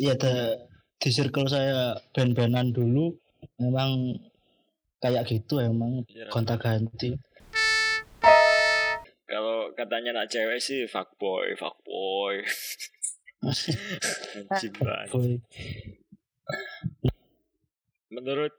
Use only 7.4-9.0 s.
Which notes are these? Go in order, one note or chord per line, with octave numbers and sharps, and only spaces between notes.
A4
A4 D#5 E5 A#5